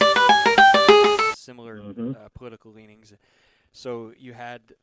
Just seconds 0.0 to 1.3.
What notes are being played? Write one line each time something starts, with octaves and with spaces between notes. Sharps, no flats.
D5
B4
G#5
A#4
G5
D5
G#4
G#4
A4